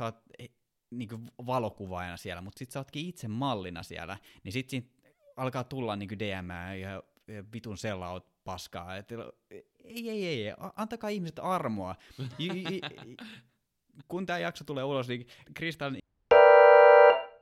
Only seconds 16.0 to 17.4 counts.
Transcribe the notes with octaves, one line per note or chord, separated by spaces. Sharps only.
A#4 B4 D5 E5 G5 F6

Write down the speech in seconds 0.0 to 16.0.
sä oot eh, niin valokuvaajana siellä, mutta sitten sä ootkin itse mallina siellä, niin sitten alkaa tulla niin DM ja, ja vitun sellaut paskaa. Et, ei, ei, ei, antakaa ihmiset armoa. kun tämä jakso tulee ulos, niin Kristalin